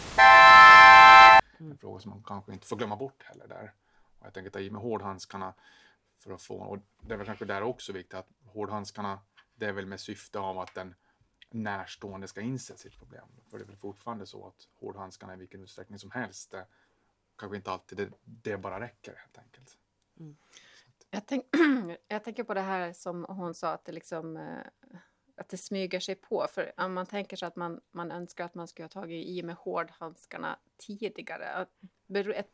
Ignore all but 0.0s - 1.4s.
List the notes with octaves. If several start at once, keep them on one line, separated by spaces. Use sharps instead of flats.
E5 G5 A5 C6 E6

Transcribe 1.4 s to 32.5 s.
mm. en fråga som man kanske inte får glömma bort heller där. Och jag tänker ta i med hårdhandskarna för att få, och det är väl kanske där också viktigt att hårdhandskarna, det är väl med syfte av att den närstående ska inse sitt problem. För det är väl fortfarande så att hårdhandskarna i vilken utsträckning som helst, det, kanske inte alltid det, det bara räcker helt enkelt. Mm. Jag, tänk, jag tänker på det här som hon sa, att det, liksom, eh, att det smyger sig på. För om man tänker sig att man, man önskar att man skulle ha tagit i med hårdhandskarna tidigare. Ett